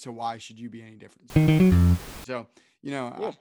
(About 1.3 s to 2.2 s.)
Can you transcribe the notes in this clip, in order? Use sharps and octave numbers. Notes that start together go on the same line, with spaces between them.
D#3
D#3
F#3
F2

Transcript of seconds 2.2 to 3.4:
So you know, yeah.